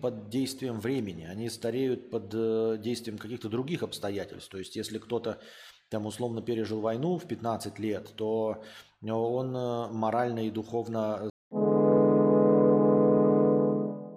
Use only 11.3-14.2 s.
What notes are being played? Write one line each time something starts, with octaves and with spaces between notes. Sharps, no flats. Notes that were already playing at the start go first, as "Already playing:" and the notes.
D3 E3 G#3 B3